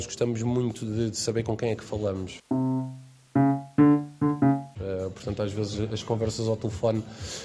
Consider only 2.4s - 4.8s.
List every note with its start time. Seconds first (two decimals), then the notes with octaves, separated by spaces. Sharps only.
2.51 C3
3.35 C#3
3.78 D3
4.21 D3
4.42 C#3